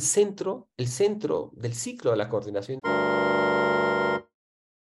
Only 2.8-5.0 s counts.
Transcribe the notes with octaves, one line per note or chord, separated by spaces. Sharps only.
D2 G2 A#4 C6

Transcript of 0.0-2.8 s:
centro, el centro del ciclo de la coordinación